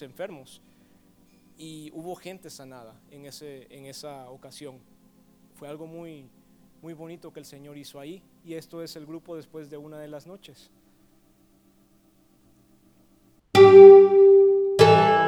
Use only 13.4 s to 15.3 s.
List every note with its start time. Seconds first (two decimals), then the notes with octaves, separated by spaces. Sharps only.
13.55 G4
14.79 E3 A4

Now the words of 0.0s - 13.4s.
enfermos. Y hubo gente sanada en, ese, en esa ocasión. Fue algo muy, muy bonito que el Señor hizo ahí. Y esto es el grupo después de una de las noches.